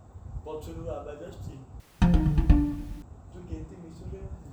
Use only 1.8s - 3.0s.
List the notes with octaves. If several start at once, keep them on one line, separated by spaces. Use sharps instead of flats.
F3
D#4
D3
E4
D4